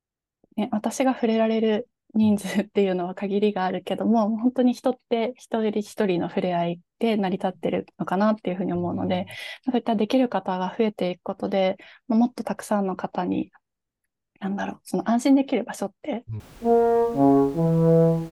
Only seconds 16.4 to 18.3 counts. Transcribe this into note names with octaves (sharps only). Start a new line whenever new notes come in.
A#3
C#3
E3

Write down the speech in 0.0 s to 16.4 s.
ね、私が触れられる人数っていうのは限りがあるけども、本当に人って一人一人の触れ合いで成り立ってるのかなっていうふうに思うので、そういったできる方が増えていくことで、まあもっとたくさんの方に、なんだろう、その安心できる場所って、うん。